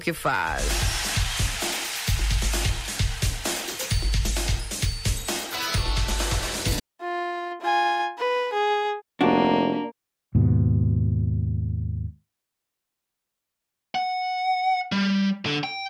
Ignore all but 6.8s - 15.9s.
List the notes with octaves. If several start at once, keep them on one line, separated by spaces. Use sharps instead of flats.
F4
F4 G#5
B4
G#4
F1 A#3 D4 F#4
D#2 G#2 B2
F#5
G3
D3
G5